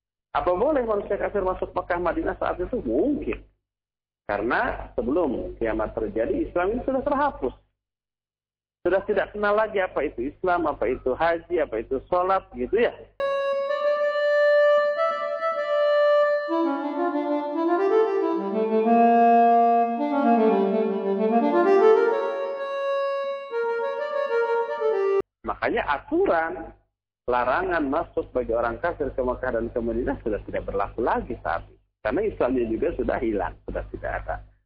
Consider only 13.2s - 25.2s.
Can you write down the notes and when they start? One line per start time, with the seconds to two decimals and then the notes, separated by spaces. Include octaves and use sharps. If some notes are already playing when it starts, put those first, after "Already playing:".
Already playing: C#5
13.69 D5
13.85 D5
14.00 D5
14.97 E5
15.10 D5
15.40 E5
15.57 D5
16.50 E4
16.65 C#4
16.81 D4
16.97 F4
17.13 D4
17.28 D4
17.55 E4
17.67 F4
17.78 G4
17.90 A4
18.05 G4
18.21 E4
18.37 G3
18.52 A3
18.69 A3
18.84 A#3
19.99 D4
20.11 C#4
20.23 A#3
20.36 A3
20.47 G3
20.71 A3
20.87 G3
21.02 G3
21.17 A3
21.30 A#3
21.41 D4
21.53 F4
21.65 G4
21.80 A4
21.95 A#4
22.12 C#5
22.58 C#5
23.52 A#4
23.67 A#4
23.82 C#5
23.99 D5
24.15 C#5
24.30 A#4
24.45 A#4
24.69 D5
24.81 A4
24.92 G4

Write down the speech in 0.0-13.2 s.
Apa boleh manusia kafir masuk Mekah Madinah saat itu? Mungkin. Karena sebelum kiamat terjadi, Islam ini sudah terhapus. Sudah tidak kenal lagi apa itu Islam, apa itu haji, apa itu sholat, gitu ya.